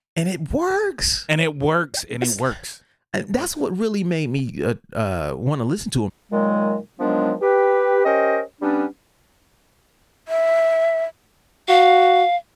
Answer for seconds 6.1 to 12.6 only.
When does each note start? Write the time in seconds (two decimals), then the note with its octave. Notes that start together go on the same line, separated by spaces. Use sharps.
6.32 A#2 D#3 F#3 G#3
7.00 D#3 F3 F#3 G#3 B3 D4
7.41 G4 B4
8.05 C#4 G4 A#4 C5 D#5
8.61 G3 B3 C#4 D4
10.28 E5
11.68 F#4 F5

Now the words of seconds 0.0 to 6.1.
and it works. and it works. And it works. And that's what really made me uh, uh, want to listen to him.